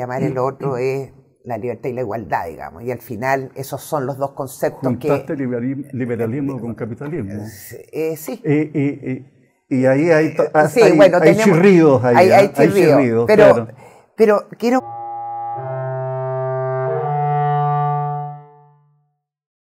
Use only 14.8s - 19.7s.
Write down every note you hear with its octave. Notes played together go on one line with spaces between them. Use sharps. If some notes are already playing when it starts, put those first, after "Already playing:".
Already playing: A#2
C3
D#3
D3